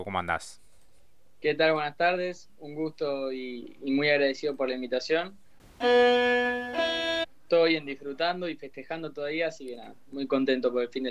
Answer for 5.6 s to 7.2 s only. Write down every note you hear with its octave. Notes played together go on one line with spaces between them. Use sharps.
B3
E4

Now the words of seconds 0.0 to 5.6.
¿Cómo andás? ¿Qué tal? Buenas tardes. Un gusto y, y muy agradecido por la invitación